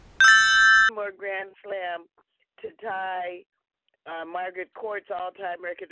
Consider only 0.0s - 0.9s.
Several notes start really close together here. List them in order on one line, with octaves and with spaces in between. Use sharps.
G6 E6 A6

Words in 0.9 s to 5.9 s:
more Grand Slam to tie uh, Margaret Court's all-time record